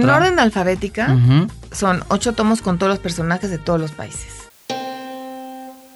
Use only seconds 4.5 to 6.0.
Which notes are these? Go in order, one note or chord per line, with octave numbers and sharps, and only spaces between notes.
C4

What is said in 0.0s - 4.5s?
en orden alfabética. Son ocho tomos con todos los personajes de todos los países.